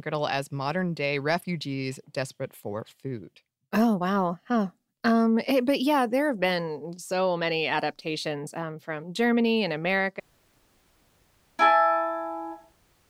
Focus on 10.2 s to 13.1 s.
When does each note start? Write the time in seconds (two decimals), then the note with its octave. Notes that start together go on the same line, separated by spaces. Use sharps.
11.59 E4 G#5 A5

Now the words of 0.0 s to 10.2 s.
Gretel as modern day refugees desperate for food. Oh, wow. Huh. Um, it, but yeah, there have been so many adaptations um, from Germany and America